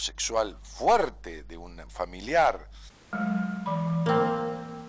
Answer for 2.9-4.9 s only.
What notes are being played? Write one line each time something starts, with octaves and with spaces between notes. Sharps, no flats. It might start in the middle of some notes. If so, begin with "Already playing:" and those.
F#3 G#3
E3 B5
A#3 C4